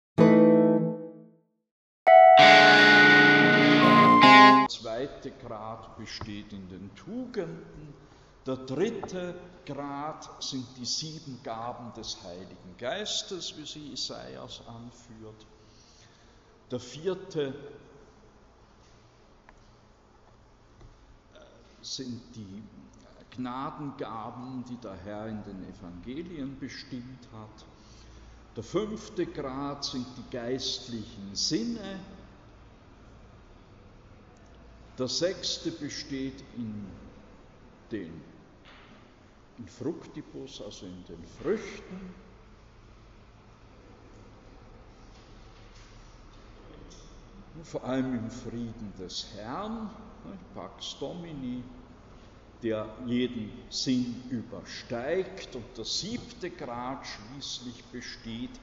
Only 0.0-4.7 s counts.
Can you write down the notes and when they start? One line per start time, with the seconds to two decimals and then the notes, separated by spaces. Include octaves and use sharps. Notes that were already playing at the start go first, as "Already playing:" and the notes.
0.18 E3 A3 D#4 B4
2.07 E5 F#5
2.39 D3 G#3 F#6
2.79 A#6 C7
3.41 A#1
3.82 A#1 C6
4.23 C3 G#3 G#5